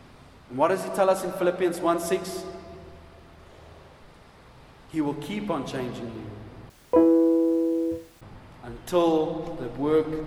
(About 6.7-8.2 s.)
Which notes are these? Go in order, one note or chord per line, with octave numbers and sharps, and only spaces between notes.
E4 B4